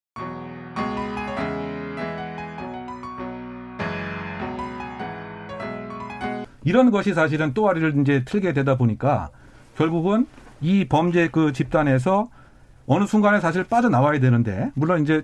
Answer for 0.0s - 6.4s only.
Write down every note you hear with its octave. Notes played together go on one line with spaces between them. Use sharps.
E1 E2 B2 F#3 C#6
C#2 B2 G#3 C#6
B5
G#5
C#5
E2 C#3 G#3 E5
E2 E3 G#3 E5
F#5
G#5
B1 B2 F#3 G#5
F#5
B5
C#6
B1 B2 F#3
F#1 F#2 E3 G#3
C#2 B2 F#3
B5
G#5
G#1 G#2 E3 G#3 F#5
C#5
B1 B2 G#3 E5
C#6
B5
G#5
B2 G#3 F#5